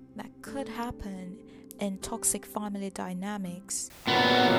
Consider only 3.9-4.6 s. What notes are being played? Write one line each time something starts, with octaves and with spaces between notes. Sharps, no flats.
A#2 F#3 B3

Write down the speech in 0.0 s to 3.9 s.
that could happen in toxic family dynamics.